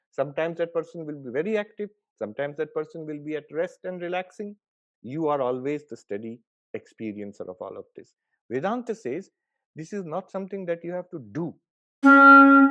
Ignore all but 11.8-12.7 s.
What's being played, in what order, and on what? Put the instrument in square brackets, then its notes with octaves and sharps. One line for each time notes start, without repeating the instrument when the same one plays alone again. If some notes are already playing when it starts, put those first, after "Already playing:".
[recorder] C#4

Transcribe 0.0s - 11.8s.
Sometimes that person will be very active. Sometimes that person will be at rest and relaxing. You are always the steady experiencer of all of this. Vedanta says this is not something that you have to do.